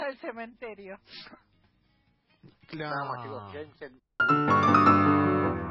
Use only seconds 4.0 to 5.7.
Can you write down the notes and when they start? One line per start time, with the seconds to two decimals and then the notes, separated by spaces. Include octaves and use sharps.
4.20 F6
4.29 D3 E6
4.48 G2 C#6
4.63 D6
4.68 G2
4.74 D#6
4.86 G2 E6
5.05 D3
5.24 F#3
5.44 E2